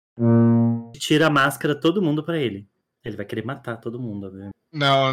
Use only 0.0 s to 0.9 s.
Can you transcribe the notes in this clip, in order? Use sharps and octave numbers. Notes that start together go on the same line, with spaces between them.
A#2